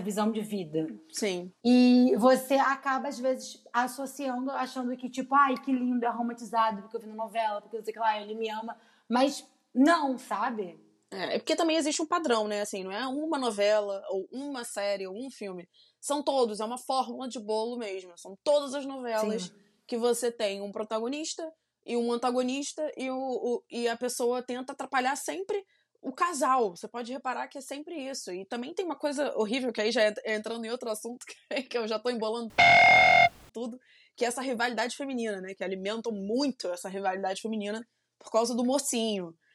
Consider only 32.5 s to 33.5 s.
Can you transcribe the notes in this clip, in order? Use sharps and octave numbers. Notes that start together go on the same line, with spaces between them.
F5 F#5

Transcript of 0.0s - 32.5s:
visão de vida. Sim. E você acaba, às vezes, associando, achando que, tipo, ai, que lindo, é romantizado, porque eu vi na novela, porque eu sei que lá, ele me ama. Mas não, sabe? É, é porque também existe um padrão, né? Assim, não é uma novela, ou uma série, ou um filme. São todos, é uma fórmula de bolo mesmo. São todas as novelas Sim. que você tem um protagonista e um antagonista e, o, o, e a pessoa tenta atrapalhar sempre o casal. Você pode reparar que é sempre isso. E também tem uma coisa horrível, que aí já é entrando em outro assunto, que eu já tô embolando